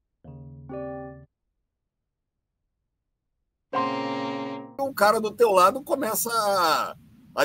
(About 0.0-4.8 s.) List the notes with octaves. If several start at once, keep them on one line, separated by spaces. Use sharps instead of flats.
D#2 C#3
C4 G4 D5
A#2 C#3 A#3 C4 C5 F#5 C6